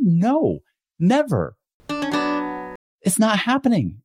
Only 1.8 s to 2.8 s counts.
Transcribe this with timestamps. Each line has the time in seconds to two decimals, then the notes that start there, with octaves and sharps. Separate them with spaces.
1.89 D4
2.02 C#4
2.11 F#3 B3 D4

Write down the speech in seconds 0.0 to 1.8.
No, never.